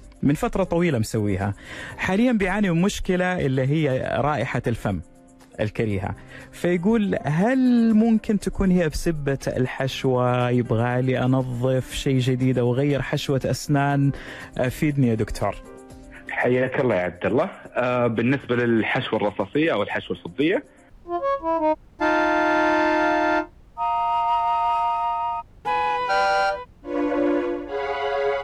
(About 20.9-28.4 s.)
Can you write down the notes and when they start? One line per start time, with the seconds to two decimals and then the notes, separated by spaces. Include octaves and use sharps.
21.08 F4
21.21 C#5
21.42 E4
21.58 D#4
22.01 D#4 F4 F5 A5
23.77 F5 A#5 D#6
25.66 B4 G#5
26.09 D5 G5 F6
26.81 D4 F4 B4 C#5
27.66 G#4 C#5 F5 F#5 B5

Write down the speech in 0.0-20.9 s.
من فترة طويلة مسويها. حاليا بيعاني من مشكلة اللي هي رائحة الفم. الكريهة. فيقول هل ممكن تكون هي بسبة الحشوة؟ يبغى لي أنظف شيء جديد أو أغير حشوة أسنان. أفيدني يا دكتور. حياك الله يا عبد الله. آه بالنسبة للحشوة الرصاصية أو الحشوة الفضيه